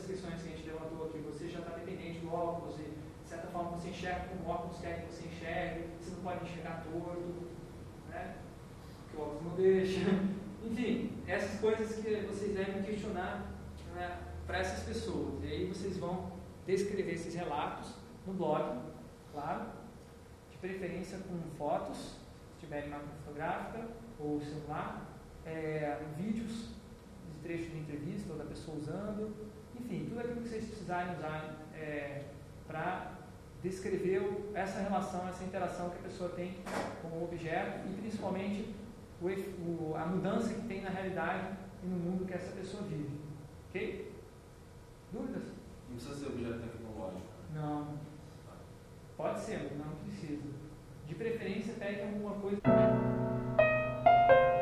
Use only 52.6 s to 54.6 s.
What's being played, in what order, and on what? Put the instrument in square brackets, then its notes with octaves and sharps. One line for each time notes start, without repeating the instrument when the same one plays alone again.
[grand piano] C2 B2 F#3 A3 E5
D#5
F5
C5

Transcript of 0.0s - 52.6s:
questões que a gente levantou aqui, você já está dependente do óculos e, de certa forma, você enxerga como o óculos quer que você enxergue, você não pode enxergar torto, né? que o óculos não deixa. Enfim, essas coisas que vocês devem questionar né, para essas pessoas. E aí vocês vão descrever esses relatos no blog, claro, de preferência com fotos, se tiverem máquina fotográfica ou celular, é, vídeos de trechos de entrevista ou da pessoa usando, enfim, tudo aquilo que vocês precisarem usar é, para descrever essa relação, essa interação que a pessoa tem com o objeto e principalmente o, o, a mudança que tem na realidade e no mundo que essa pessoa vive. Ok? Dúvidas? Não precisa ser objeto tecnológico. Não. Pode ser, não precisa. De preferência, pegue alguma coisa